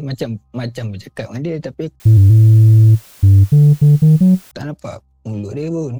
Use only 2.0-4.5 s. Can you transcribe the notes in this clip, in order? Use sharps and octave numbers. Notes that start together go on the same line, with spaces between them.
A2
G2
A2
G2
D3
D3
D#3
F#3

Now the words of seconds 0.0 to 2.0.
macam macam bercakap dengan dia tapi aku